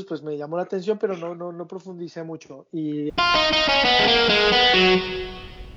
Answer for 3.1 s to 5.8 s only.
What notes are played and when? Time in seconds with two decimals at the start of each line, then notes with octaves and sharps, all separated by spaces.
3.18 F4
3.35 D#4
3.53 D#4
3.69 C#4
3.85 B3
3.99 G#3
4.08 A#3
4.29 G#3
4.52 B3
4.73 F#3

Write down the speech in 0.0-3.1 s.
pues me llamó la atención pero no, no, no profundicé mucho y